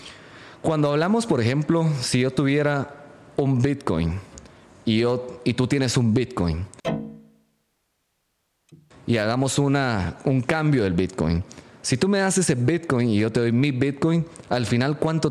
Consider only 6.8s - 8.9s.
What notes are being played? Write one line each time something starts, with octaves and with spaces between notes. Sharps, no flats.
A1 D#3 E4 C5